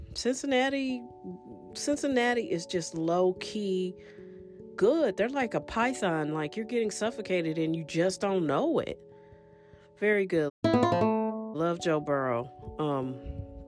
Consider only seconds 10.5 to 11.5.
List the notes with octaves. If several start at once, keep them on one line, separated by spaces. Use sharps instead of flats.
E4
B3
F4
F3
A3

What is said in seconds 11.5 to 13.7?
Love Joe Burrow. Um,